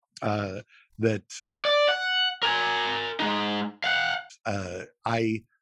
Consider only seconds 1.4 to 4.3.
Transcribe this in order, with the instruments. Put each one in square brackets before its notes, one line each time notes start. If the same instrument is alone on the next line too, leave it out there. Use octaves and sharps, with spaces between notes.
[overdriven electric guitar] D5
F#5
A#4 G#5
G#3 D#4
F5 F#5